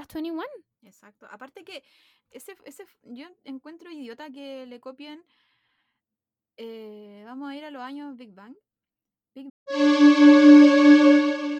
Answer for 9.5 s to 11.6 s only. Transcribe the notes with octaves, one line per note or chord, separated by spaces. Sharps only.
D4 C#5